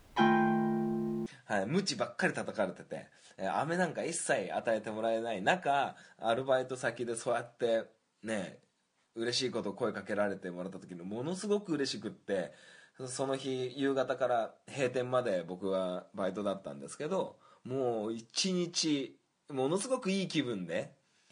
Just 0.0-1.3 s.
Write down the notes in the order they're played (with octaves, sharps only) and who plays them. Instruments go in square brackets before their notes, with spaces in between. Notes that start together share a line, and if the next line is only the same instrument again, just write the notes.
[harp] D#3 A3 F4 G5 G#5 B5